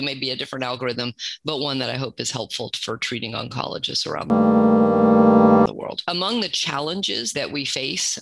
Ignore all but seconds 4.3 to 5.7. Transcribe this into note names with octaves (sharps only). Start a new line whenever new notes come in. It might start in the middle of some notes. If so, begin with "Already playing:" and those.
Already playing: G2 D#3 G3 A3 A#3
A3